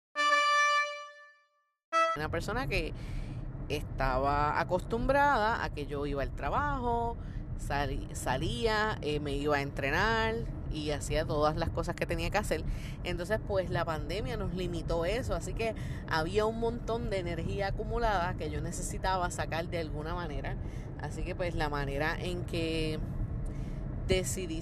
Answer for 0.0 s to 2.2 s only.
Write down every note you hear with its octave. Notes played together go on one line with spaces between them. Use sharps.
D5
D5
E5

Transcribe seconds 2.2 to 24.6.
una persona que estaba acostumbrada a que yo iba al trabajo, salía, eh, me iba a entrenar y hacía todas las cosas que tenía que hacer. Entonces, pues la pandemia nos limitó eso, así que había un montón de energía acumulada que yo necesitaba sacar de alguna manera. Así que pues la manera en que decidí